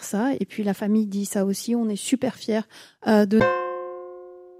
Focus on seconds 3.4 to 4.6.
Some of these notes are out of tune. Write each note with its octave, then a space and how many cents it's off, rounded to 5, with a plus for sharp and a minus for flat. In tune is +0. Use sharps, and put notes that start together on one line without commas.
F#4 -45 C5 +0